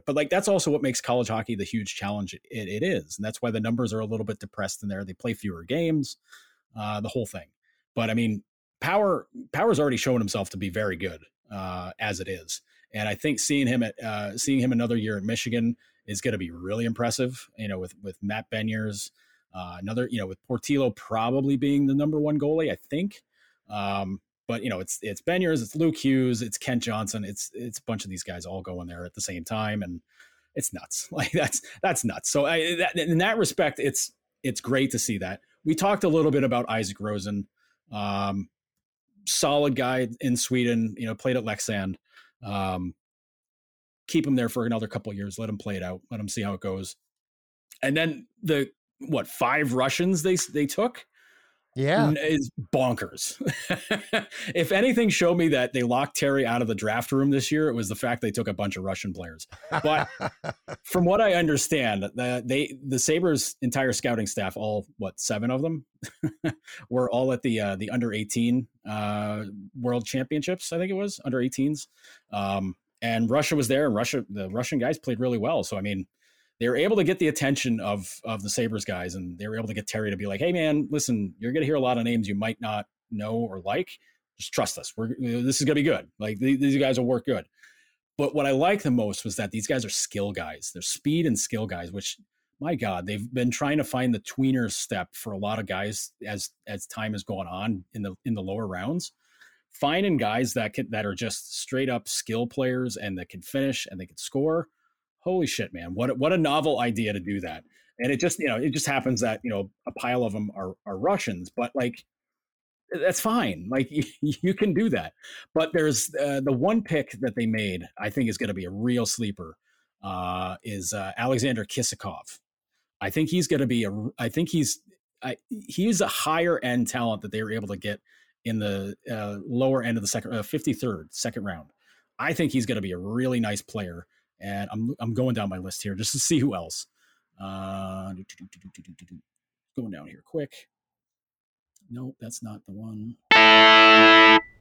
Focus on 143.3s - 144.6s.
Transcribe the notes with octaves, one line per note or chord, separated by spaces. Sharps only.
E4 A4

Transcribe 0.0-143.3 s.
But like that's also what makes college hockey the huge challenge it, it is. And that's why the numbers are a little bit depressed in there. They play fewer games, uh, the whole thing. But I mean, Power Power's already shown himself to be very good uh, as it is. And I think seeing him at uh, seeing him another year at Michigan is going to be really impressive. You know, with with Matt Beniers, uh, another, you know, with Portillo probably being the number one goalie, I think. Um, but you know, it's it's Beniers, it's Luke Hughes, it's Kent Johnson, it's it's a bunch of these guys all going there at the same time, and it's nuts. Like that's that's nuts. So I, that, in that respect, it's it's great to see that. We talked a little bit about Isak Rosén, um, solid guy in Sweden. You know, played at Leksand. Um, keep him there for another couple years. Let him play it out. Let him see how it goes. And then the what five Russians they they took. Yeah, is bonkers. if anything showed me that they locked Terry out of the draft room this year, it was the fact they took a bunch of Russian players. But from what I understand, the, they the Sabres entire scouting staff, all what seven of them, were all at the uh, the under eighteen uh, World Championships. I think it was under 18s, um, and Russia was there, and Russia the Russian guys played really well. So I mean, they were able to get the attention of of the Sabres guys, and they were able to get Terry to be like, "Hey, man, listen, you're going to hear a lot of names you might not know or like. Just trust us. We're this is going to be good. Like these guys will work good." But what I like the most was that these guys are skill guys. They're speed and skill guys, which my God, they've been trying to find the tweener step for a lot of guys as as time has gone on in the in the lower rounds. Finding guys that can that are just straight up skill players and that can finish and they can score holy shit, man, what what a novel idea to do that. And it just you know it just happens that you know a pile of them are are Russians, but like that's fine. Like you, you can do that. But there's uh, the one pick that they made. I think is going to be a real sleeper. Uh, is uh, Alexander Kisakov. I think he's going to be a. I think he's I, he's a higher end talent that they were able to get in the uh, lower end of the second, uh, 53rd, second round. I think he's going to be a really nice player. And I'm, I'm going down my list here just to see who else. Uh, going down here quick. No, that's not the one.